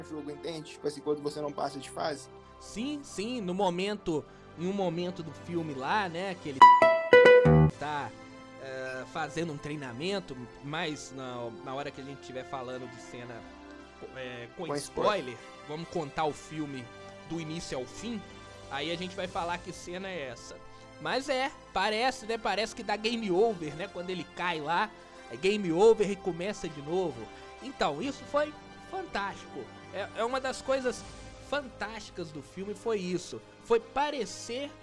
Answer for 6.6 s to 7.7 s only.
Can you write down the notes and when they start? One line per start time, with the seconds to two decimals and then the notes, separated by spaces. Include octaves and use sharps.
6.62 B5
6.82 E5
7.13 B4
7.26 B4
7.45 D#2